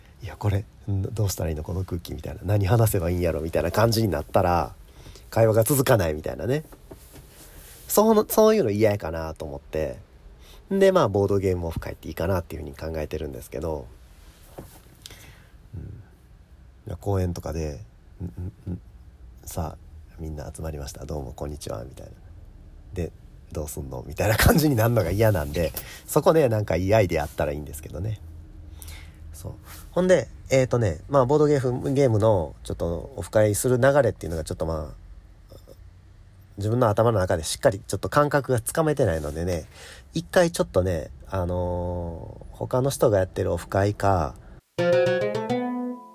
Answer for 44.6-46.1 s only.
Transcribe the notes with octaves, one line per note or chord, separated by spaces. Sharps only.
F3
F#3
F#3
G#3
A3
B3